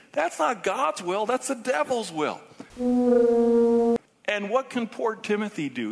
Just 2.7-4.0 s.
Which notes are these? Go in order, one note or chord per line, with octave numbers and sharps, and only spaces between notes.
B3
A#3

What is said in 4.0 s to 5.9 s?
And what can poor Timothy do?